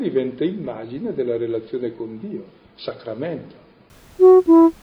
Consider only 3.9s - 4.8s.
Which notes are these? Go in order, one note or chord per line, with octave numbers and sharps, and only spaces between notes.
F#4
E4